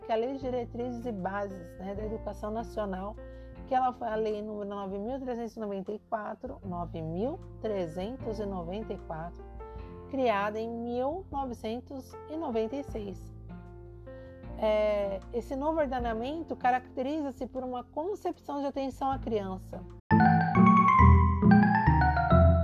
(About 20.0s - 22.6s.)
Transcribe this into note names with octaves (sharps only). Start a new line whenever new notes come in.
G2 E3 A3 A5
F#5
G5
G5
A#2 F#3 A3 C#6
C#6
C#6
C6
E2 B2 G3 B5
A#2 F3 G#3
G5
G#5
A5
D2 C3 D#3 A#5
F#5
F5
E2 C3 F3 E5